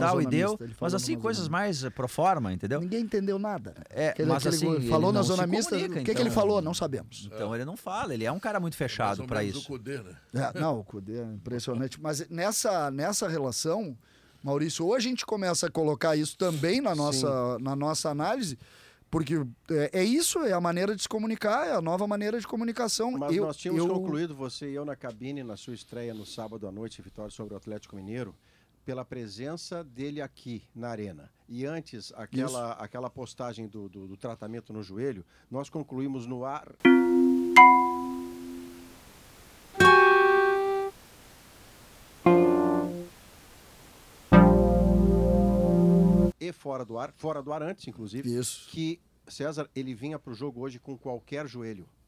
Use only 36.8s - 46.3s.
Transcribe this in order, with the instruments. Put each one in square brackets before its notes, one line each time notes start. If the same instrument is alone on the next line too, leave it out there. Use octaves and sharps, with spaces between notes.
[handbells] C4 F4
[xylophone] F#5 B5 C7
[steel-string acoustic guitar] F#4 G#5 [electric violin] G4 [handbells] C#6 G6
[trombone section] F#2 D4 [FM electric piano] F3 [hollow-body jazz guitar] F4
[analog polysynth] A#1 F3 G3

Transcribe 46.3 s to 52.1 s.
e fora do ar, fora do ar antes, inclusive, isso. que César ele vinha para o jogo hoje com qualquer joelho.